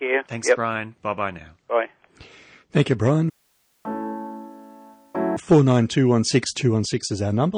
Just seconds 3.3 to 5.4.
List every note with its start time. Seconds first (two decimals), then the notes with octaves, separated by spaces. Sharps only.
3.85 A3 C#4 E4
5.14 F#3 A3 C#4 E4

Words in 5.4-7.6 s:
49216216 is our number.